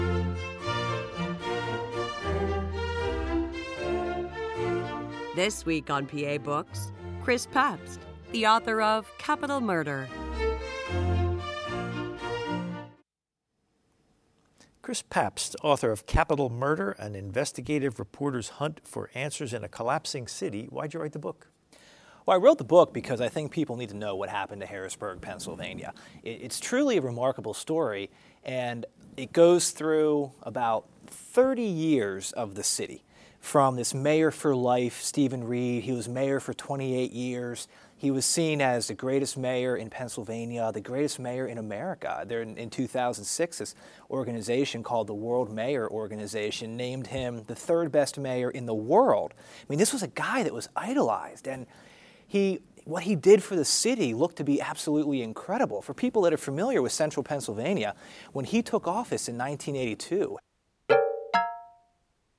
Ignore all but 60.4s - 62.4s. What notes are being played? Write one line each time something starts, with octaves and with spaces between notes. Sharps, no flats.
A4 A#4 C#5 D5 G5
F5 A#5 E6 G#6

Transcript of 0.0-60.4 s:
This week on PA Books, Chris Pabst, the author of Capital Murder. Chris Pabst, author of Capital Murder An Investigative Reporter's Hunt for Answers in a Collapsing City. Why'd you write the book? Well, I wrote the book because I think people need to know what happened to Harrisburg, Pennsylvania. It's truly a remarkable story, and it goes through about 30 years of the city from this mayor for life, Stephen Reed. He was mayor for 28 years. He was seen as the greatest mayor in Pennsylvania, the greatest mayor in America. There, in 2006, this organization called the World Mayor Organization named him the third best mayor in the world. I mean, this was a guy that was idolized, and he what he did for the city looked to be absolutely incredible. For people that are familiar with central Pennsylvania, when he took office in 1982,